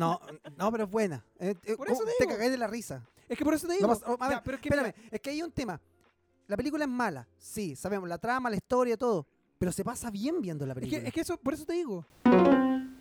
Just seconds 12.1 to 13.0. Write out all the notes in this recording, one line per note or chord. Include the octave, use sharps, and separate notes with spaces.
B3
F#3
F4
C#4
C4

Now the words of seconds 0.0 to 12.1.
No, no, pero es buena. Eh, eh, Por eso ¿cómo- te te cagáis de la risa. Es que por eso te digo. No oh, a ver, Ya, pero es que Espérame, mira, es que hay un tema. La película es mala, sí, sabemos, la trama, la historia, todo. Pero se pasa bien viendo la es película. que, es que eso, por eso te digo.